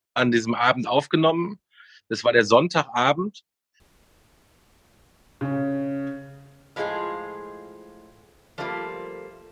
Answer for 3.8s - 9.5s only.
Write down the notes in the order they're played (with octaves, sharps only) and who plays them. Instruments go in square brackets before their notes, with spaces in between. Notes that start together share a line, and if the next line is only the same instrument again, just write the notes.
[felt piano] C#3 C#4
[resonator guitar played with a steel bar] A2 F3 G#3 F4 G#4
F3 G3 A3 A#3 F4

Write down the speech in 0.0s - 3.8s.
an diesem Abend aufgenommen. Das war der Sonntagabend